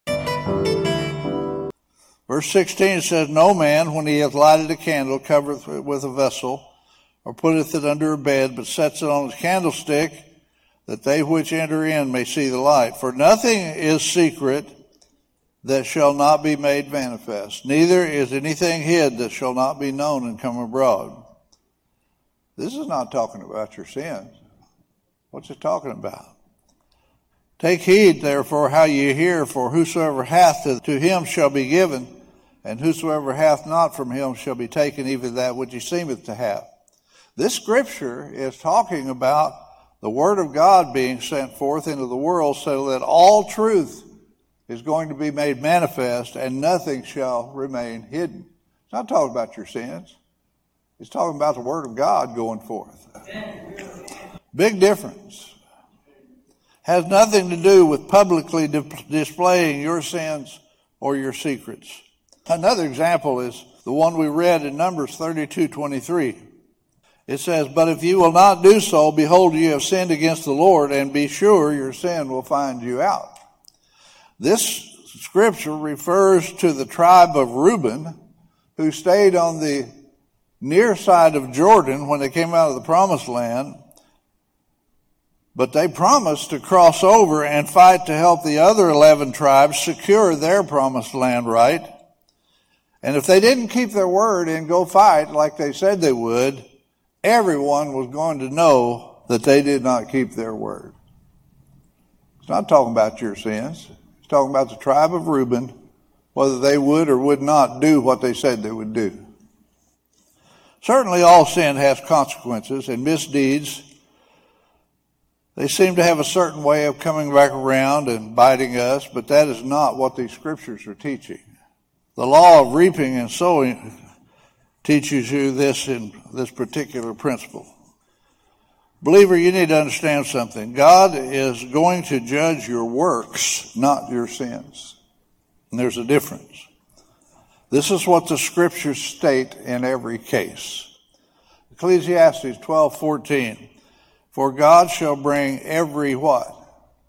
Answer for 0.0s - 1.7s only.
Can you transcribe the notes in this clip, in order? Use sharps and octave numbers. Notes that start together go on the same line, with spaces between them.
G1 D5
B4
G2 E3 G3 E4
A4
D2 E4
D3 G3 B3 E4